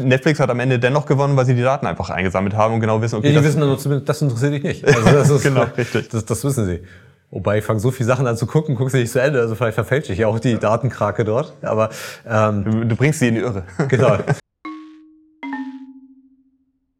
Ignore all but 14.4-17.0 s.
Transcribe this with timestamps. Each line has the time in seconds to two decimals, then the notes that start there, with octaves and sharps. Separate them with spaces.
14.65 D#4
15.43 C#4
15.53 C4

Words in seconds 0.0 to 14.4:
Netflix hat am Ende dennoch gewonnen, weil sie die Daten einfach eingesammelt haben und genau wissen, okay, ja, die wissen nur zumindest, das interessiert dich nicht. Also das ist, genau, richtig. Das, das wissen sie. Wobei ich fange so viele Sachen an zu gucken, guckst du nicht zu Ende, also vielleicht verfälsche ich ja auch die Datenkrake dort. Aber ähm, du, du bringst sie in die Irre. genau.